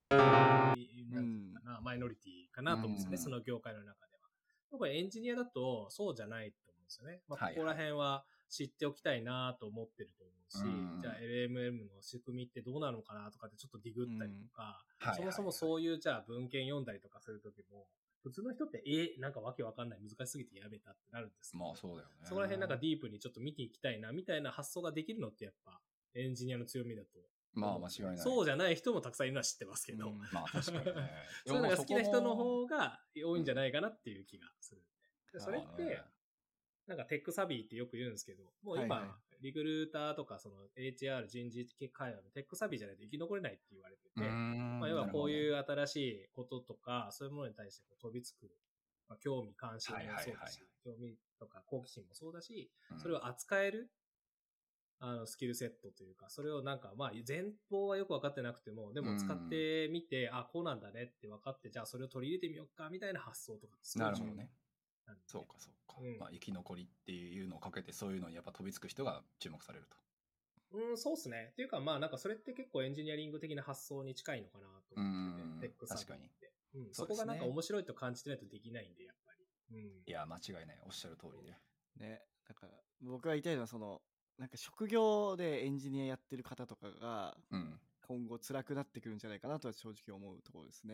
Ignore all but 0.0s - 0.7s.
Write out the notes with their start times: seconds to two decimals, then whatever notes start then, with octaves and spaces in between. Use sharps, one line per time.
0.11 C#3
0.19 C3
0.27 A#2
0.33 C3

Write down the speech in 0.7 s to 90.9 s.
なんていうのかな、マイノリティかなと思うんですよね、うん。うんその業界の中では。やっぱりエンジニアだとそうじゃないと思うんですよね。まあ、はい。ここら辺は知っておきたいなと思ってると思うし、うん。じゃあ LMM の仕組みってどうなのかなとかってちょっとディグったりとか、はいそもそもうそういうじゃあ文献読んだりとかするときも、普通の人って、え、なんかわけわかんない、難しすぎてやめたってなるんですまあそうだよね。そこら辺なんかディープにちょっと見ていきたいな、みたいな発想ができるのってやっぱ、エンジニアの強みだと。まあ間違いない。そうじゃない人もたくさんいるのは知ってますけど、うんまあ確かにね。そういうのが好きな人の方が多いんじゃないかなっていう気がする。ん。で。でそそれって、なんかテックサビーってよく言うんですけど、もう今、はいはリクルーターとかその HR 人事系会話のテックサビーじゃないと生き残れないって言われてて、まあ、要はこういう新しいこととか、そういうものに対して飛びつく、まあ、興味関心もそうだし、興味とか好奇心もそうだし、それを扱える、あの、スキルセットというか、それをなんか、まあ、前方はよく分かってなくても、でも使ってみて、あ、こうなんだねって分かって、じゃあそれを取り入れてみようか、みたいな発想とかなるほどねなんで。そうかそうか、うん。まあ生き残りっていうのをかけてそういうのにやっぱ飛びつく人が注目されると。うん、そうっすね。っていうか、まあ、なんかそれって結構エンジニアリング的な発想に近いのかなと思ってて、うんテックサービス確かに。って。うん、そですね。そうこがなんか面白いと感じてないとできないんで、やっぱり。うん。いや間違いない。おっしゃる通りで。ね、だから僕が言いたいのはそのなんか職業でエンジニアやってる方とかがうん今後辛くなってくるんじゃないかなとは正直思うところですね。